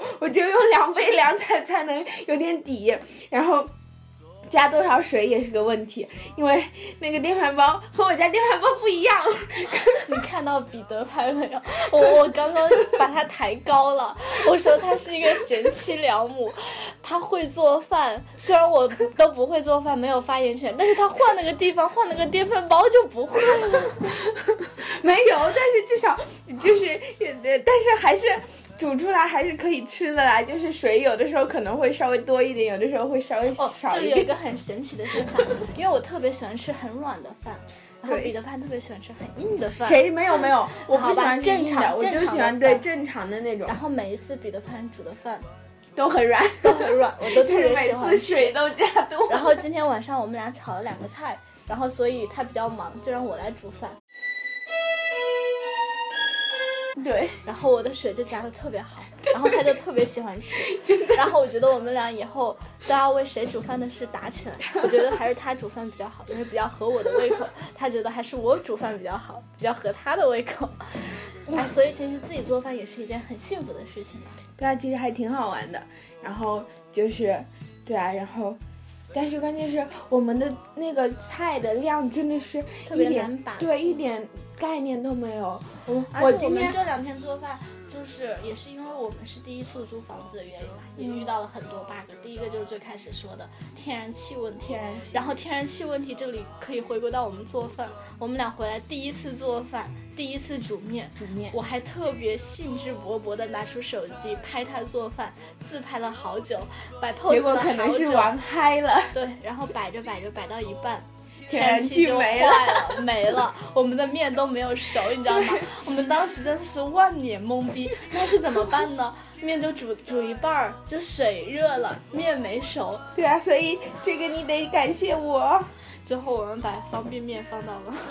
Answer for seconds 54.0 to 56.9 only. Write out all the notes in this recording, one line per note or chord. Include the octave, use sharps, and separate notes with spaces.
B6
E5
B4
A#5
G#6
C5